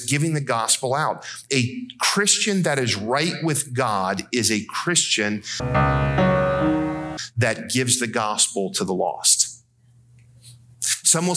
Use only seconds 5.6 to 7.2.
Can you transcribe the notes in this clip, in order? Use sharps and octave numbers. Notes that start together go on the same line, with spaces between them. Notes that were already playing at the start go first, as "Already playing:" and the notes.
Already playing: C#2 B2
C#2
F#3
D#3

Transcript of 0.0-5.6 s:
giving the gospel out. A Christian that is right with God is a Christian